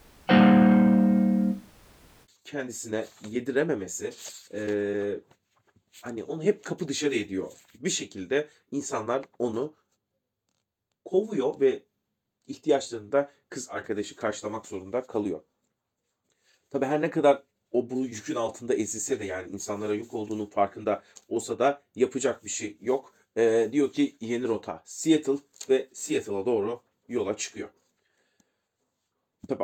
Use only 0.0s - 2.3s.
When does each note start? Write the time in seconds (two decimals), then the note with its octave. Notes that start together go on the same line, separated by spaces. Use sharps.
0.29 G3 A#3 D#4 A#4 C5 F#5